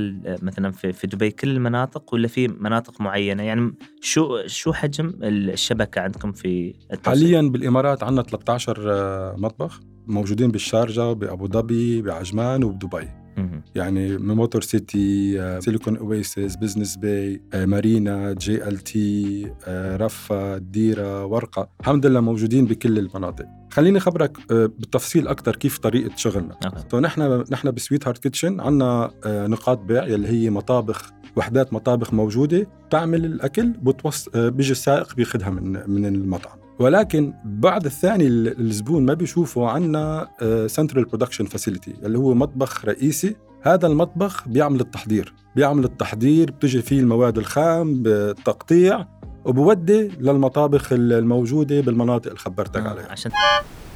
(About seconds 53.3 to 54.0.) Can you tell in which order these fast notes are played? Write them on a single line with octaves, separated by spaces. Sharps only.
G#5 C6 F#6 D5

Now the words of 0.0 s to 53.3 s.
ال- مثلا في, في دبي كل المناطق ولا في مناطق معينة؟ يعني شو شو حجم الشبكة عندكم في التوصيل حاليا بالإمارات عندنا 13 آه، مطبخ موجودين بالشارجة بأبو ظبي بعجمان وبدبي. يعني موتور سيتي سيليكون اويسيس بزنس باي مارينا جي ال تي القرهود الديره ورقا الحمد لله موجودين بكل المناطق. خليني خبرك آه، بالتفصيل أكثر كيف طريقة شغلنا. تو نحن نحن بسويت هارت كيتشن عندنا نقاط بيع يلي هي مطابخ وحدات مطابخ موجودة بتعمل الأكل بتوص... آه، بيجي السائق بياخذها من من المطعم. ولكن بعد الثاني ال- الزبون ما بيشوفه عندنا central production facility اللي هو مطبخ رئيسي. هذا المطبخ بيعمل التحضير. بيعمل التحضير بتجي فيه المواد الخام بالتقطيع. وبودي للمطابخ الموجودة بالمناطق اللي خبرتك آه، عليها. عشان